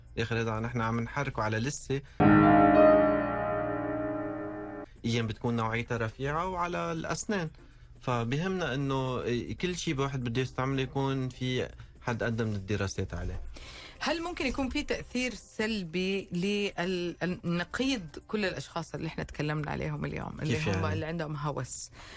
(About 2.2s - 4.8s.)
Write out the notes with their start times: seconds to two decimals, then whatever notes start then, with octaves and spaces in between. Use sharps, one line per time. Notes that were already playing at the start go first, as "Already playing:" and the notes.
Already playing: A#1 G#2 D#3
2.43 F5
2.75 D#5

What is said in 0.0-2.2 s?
الآخر هذا نحن عم نحركه على لسة